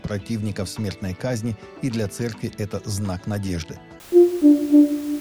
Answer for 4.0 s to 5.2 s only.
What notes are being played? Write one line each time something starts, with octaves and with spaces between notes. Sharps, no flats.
F4
D4
D4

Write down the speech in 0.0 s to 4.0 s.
противников смертной казни, и для церкви это знак надежды.